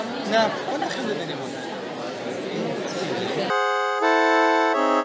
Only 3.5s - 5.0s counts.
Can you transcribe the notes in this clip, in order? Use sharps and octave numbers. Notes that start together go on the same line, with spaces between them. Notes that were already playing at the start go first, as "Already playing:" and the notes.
Already playing: G#4 C5 F#5
E4 A4 C5 F#5 A5
C4 D#4 G#4 C#5 E5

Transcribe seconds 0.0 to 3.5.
Nah, ¿Cuánta gente tenemos?